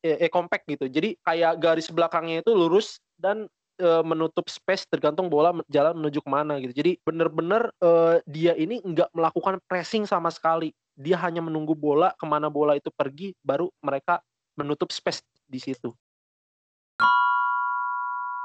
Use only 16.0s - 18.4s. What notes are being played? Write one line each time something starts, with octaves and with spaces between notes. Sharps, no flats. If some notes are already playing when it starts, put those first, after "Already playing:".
B5 C#6 F6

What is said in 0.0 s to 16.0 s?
eh, eh compact gitu. Jadi kayak garis belakangnya itu lurus dan uh, menutup space tergantung bola jalan menuju ke mana gitu. Jadi bener-bener uh, dia ini nggak melakukan pressing sama sekali. Dia hanya menunggu bola ke mana bola itu pergi, baru mereka menutup space di situ.